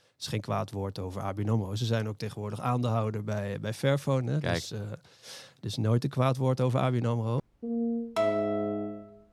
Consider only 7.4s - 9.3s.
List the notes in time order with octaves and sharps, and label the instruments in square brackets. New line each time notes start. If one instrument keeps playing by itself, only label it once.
[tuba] A#3
[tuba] G#2 [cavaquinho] E5